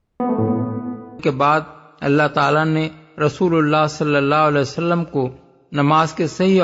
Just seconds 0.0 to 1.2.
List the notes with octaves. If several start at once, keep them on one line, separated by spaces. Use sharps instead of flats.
B3
A3
A2
B3